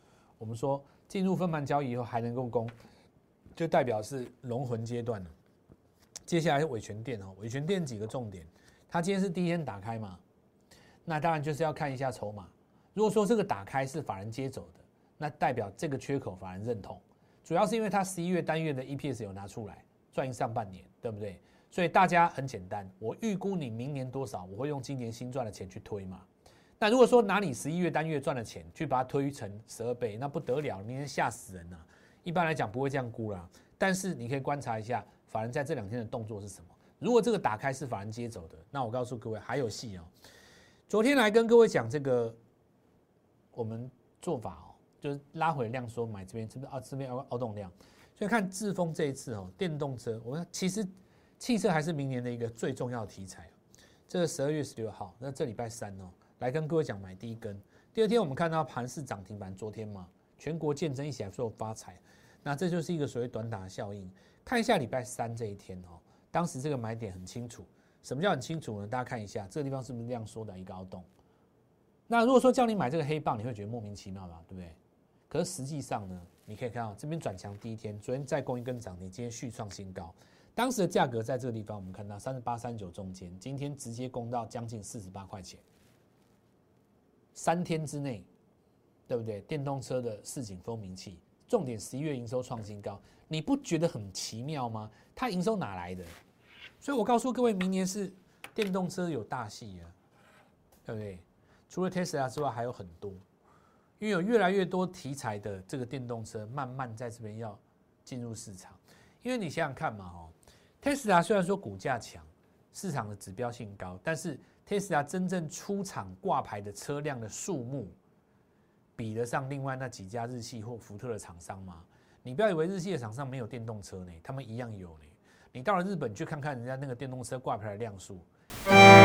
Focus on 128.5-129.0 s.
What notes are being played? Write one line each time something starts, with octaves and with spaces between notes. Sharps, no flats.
A2 E3 G3 G5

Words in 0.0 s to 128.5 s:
我们说进入分盘交易以后还能够攻，就代表是龙魂阶段了。接下来是伟权店哦，伟权店几个重点，它今天是第一天打开嘛，那当然就是要看一下筹码。如果说这个打开是法人接走的，那代表这个缺口法人认同。主要是因为它十一月单月的 EPS 有拿出来赚上半年，对不对？所以大家很简单，我预估你明年多少，我会用今年新赚的钱去推嘛。那如果说拿你十一月单月赚的钱去把它推成十二倍，那不得了，明天吓死人了。一般来讲不会这样估啦，但是你可以观察一下法人在这两天的动作是什么。如果这个打开是法人接走的，那我告诉各位还有戏哦。昨天来跟各位讲这个我们做法哦。就是拉回量说买这边，是不是啊？这边凹凹动量，所以看智峰这一次哦，电动车，我们其实汽车还是明年的一个最重要的题材这个十二月十六号，那这礼拜三哦，来跟各位讲买第一根。第二天我们看到盘市涨停板，昨天嘛，全国见证一起来说发财，那这就是一个所谓短打效应。看一下礼拜三这一天哦，当时这个买点很清楚，什么叫很清楚呢？大家看一下这个地方是不是量缩的一个凹洞？那如果说叫你买这个黑棒，你会觉得莫名其妙吧？对不对？可是实际上呢，你可以看到这边转强第一天，昨天再攻一根涨停，今天续创新高。当时的价格在这个地方，我们看到三十八、三九中间，今天直接攻到将近四十八块钱。三天之内，对不对？电动车的市井风名气，重点十一月营收创新高，你不觉得很奇妙吗？它营收哪来的？所以我告诉各位，明年是电动车有大戏啊，对不对？除了 Tesla 之外，还有很多。因为有越来越多题材的这个电动车慢慢在这边要进入市场，因为你想想看嘛，哦，Tesla 虽然说股价强，市场的指标性高，但是 Tesla 真正出厂挂牌的车辆的数目，比得上另外那几家日系或福特的厂商吗？你不要以为日系的厂商没有电动车呢，他们一样有呢。你到了日本去看看人家那个电动车挂牌的量数，